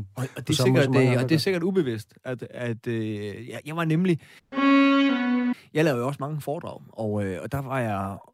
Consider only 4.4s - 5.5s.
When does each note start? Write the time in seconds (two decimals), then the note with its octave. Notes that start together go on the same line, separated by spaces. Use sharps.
4.56 C#4
5.16 B3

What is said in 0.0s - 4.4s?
Og, og det er måde, sikkert, mange det, og det er sikkert ubevidst, at, at øh, jeg, jeg var nemlig,